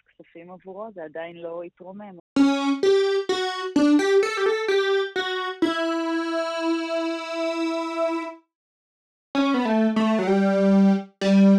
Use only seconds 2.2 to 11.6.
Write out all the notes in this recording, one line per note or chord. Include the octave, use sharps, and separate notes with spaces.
C#4
G4
F#4
D4
G4
A4
G4
A4
G4
F#4
E4
C#4
B3
A3
A3
F#3
G3
G3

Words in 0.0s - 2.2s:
כספים עבורו, זה עדיין לא יתרומם,